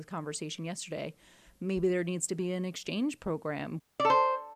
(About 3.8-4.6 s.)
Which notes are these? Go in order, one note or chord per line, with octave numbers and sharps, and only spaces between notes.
D5
A4
C5